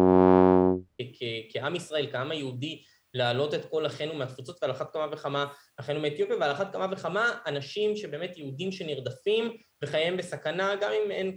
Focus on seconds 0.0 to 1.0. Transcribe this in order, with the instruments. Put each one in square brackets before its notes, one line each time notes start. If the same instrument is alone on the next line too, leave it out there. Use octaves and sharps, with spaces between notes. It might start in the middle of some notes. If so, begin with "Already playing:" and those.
Already playing: [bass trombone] F#2